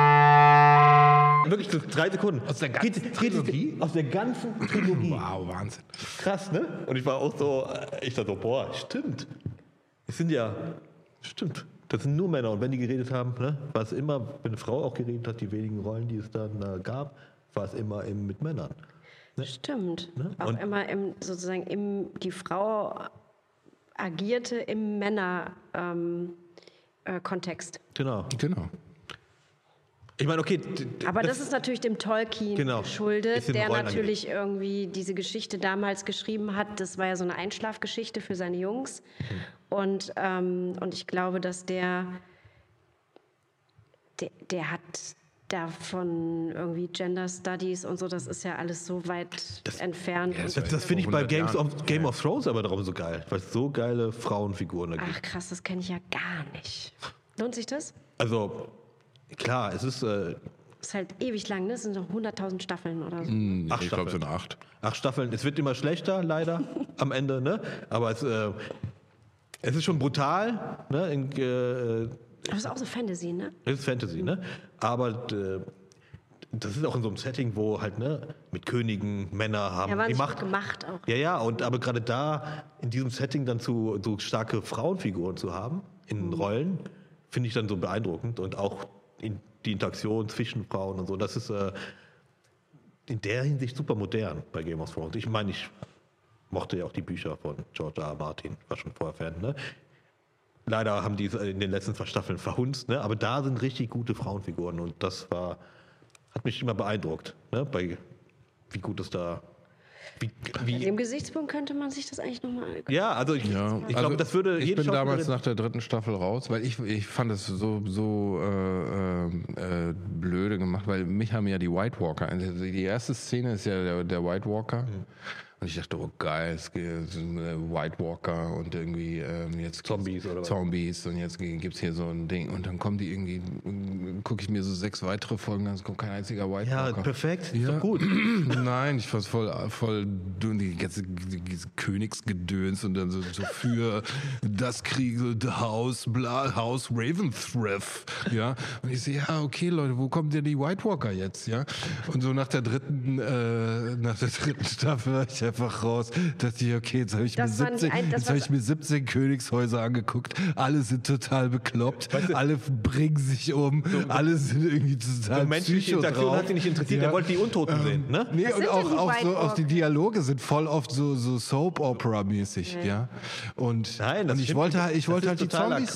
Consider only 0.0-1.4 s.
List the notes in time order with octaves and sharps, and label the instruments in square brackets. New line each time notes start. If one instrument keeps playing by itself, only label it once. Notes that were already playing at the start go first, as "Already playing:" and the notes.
Already playing: [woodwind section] D3 [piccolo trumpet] A5
[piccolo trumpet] C6